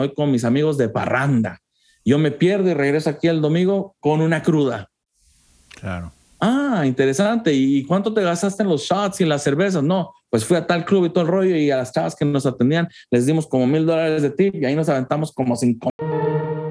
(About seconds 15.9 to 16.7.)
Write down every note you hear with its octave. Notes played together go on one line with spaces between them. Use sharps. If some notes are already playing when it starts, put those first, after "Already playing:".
D#3 A#4
A4
D#3 A#4
D#3